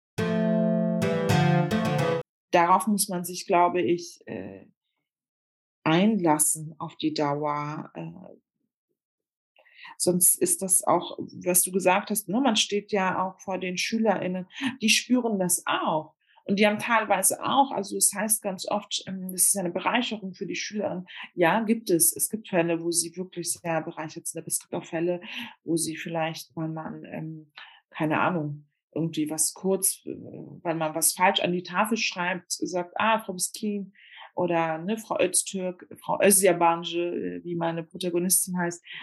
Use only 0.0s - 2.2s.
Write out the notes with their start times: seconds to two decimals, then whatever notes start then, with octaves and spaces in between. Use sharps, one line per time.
0.18 F3 A3
1.02 E3 G3
1.29 D3 F3
1.71 F3 A3
1.85 D3 F3
1.98 C#3 E3